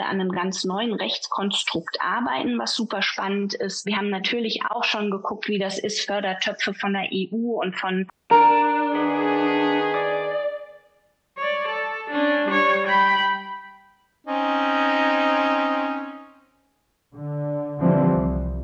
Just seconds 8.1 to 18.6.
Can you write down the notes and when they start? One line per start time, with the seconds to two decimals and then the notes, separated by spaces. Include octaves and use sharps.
8.31 D4 A#4
8.93 D#3 B3 G#4
9.95 D5
11.38 C#5 D5
11.68 A4
12.10 C#4 D4
12.47 G3 C#5
12.88 G5 B5
14.27 C4 C#4 D#4
17.14 D3
17.81 D3 E3 F3 G3 C4
18.14 C2